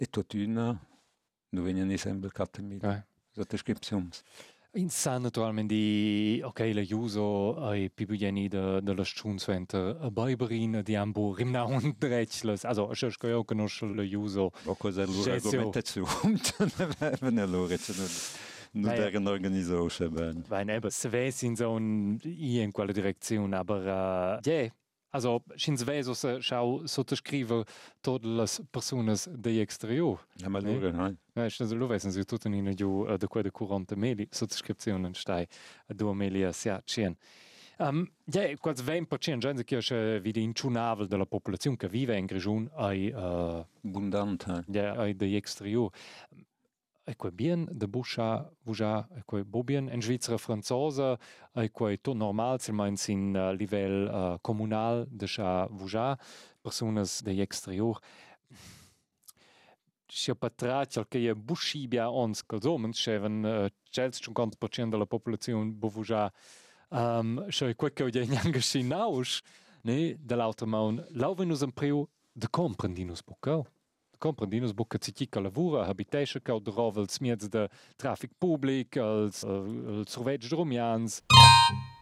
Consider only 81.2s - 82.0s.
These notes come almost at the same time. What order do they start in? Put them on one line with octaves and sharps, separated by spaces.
D#6 C6 A#5 G#5 G5